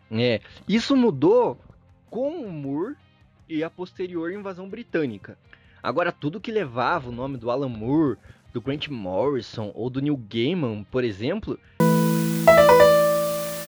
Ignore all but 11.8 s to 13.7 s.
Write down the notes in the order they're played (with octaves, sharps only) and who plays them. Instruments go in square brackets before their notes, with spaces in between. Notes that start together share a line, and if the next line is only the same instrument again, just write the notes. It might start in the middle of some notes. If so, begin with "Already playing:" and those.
Already playing: [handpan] E3 A3 E4 [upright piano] B4
[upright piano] E5
D5
B4
D5